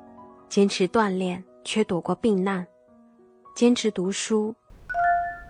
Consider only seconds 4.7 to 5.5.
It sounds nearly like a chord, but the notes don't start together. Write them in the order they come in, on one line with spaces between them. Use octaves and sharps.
F#6 F5 F6 A6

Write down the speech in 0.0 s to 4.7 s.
坚持锻炼，却躲过病难；坚持读书，